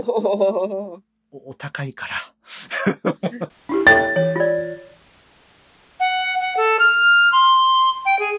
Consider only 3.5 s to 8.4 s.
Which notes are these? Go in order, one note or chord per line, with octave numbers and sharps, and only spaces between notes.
D4 E4 G4
A4 C#5 G5 A6
E3 C#5
F4 D5
F#5
F#5
A4
F6
C6
G5
G#4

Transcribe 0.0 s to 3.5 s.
おーおお高いから。